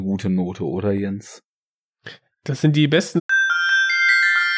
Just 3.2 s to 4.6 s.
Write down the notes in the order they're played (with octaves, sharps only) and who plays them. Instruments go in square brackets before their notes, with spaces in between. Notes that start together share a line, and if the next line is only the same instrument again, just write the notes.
[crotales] G6
F6
G6
C7
B6
A6
F6